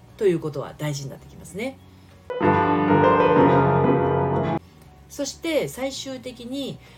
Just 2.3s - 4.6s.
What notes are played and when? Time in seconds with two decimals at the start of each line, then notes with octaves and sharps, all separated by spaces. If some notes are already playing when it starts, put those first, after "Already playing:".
Already playing: B4
2.40 G2 D3 F3
2.88 G2 D3 F3 A#4
3.04 C5
3.20 B4
3.36 F#2 C#3 F3 A#4
3.84 F#2 C#3 F3 B4
4.32 A2 E3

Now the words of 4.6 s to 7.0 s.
そして最終的に